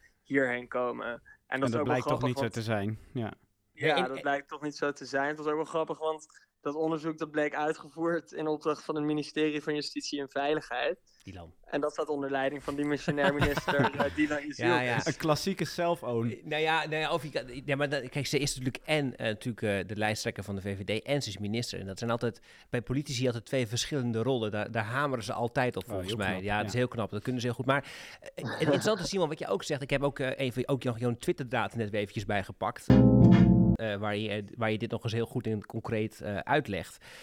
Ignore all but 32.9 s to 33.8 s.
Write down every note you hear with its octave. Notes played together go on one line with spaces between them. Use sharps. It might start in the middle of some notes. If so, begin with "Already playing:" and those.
Already playing: C2 B2 G#3 C4
B1 A2 F3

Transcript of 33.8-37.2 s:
eh, waar, je, waar je dit nog eens heel goed en concreet eh, uitlegt.